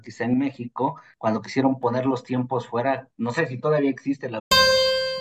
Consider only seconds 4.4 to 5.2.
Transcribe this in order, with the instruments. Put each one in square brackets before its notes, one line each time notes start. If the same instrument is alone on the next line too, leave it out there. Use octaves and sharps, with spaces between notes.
[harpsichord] C5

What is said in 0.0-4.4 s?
quizá en México, cuando quisieron poner los tiempos fuera, no sé si todavía existe, la